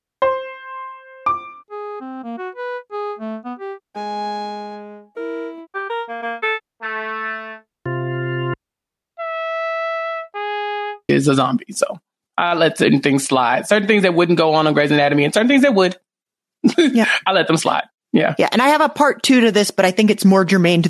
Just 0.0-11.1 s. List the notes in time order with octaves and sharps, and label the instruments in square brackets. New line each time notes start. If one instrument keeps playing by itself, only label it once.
[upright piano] C5
D6
[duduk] G#4
C4
A#3
F#4
B4
G#4
A3
B3
G4
[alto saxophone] G#3 [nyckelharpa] G#5
[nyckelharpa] E4 [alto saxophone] A#4
[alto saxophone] G4
A#4
A#3
A#3
A4
[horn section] A3
[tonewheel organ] C3 F4
[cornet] E5
G#4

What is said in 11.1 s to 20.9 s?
is a zombie. So I let certain things slide. Certain things that wouldn't go on on Grey's Anatomy and certain things that would. Yeah. I let them slide. Yeah. Yeah. And I have a part two to this, but I think it's more germane to